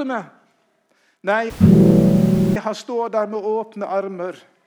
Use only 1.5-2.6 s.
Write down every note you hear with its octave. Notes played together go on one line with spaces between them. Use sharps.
B2 E3 F#3 G3 A3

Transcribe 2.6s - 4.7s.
han står der med åpne armer.